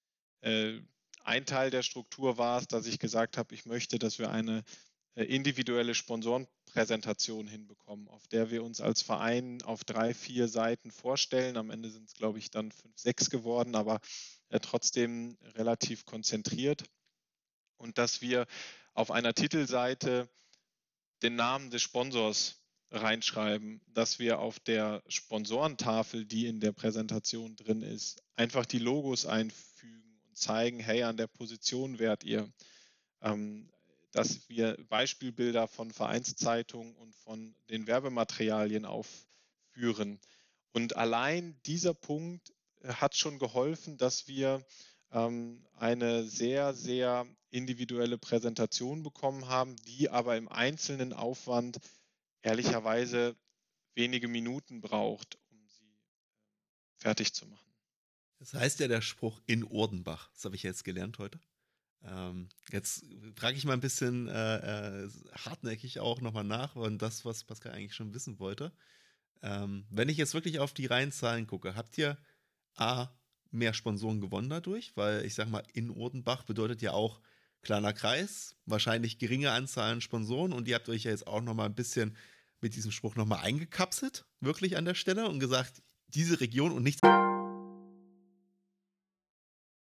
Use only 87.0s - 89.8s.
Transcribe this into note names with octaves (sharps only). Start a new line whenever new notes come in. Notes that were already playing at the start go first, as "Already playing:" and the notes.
G3 F4 A#4 G5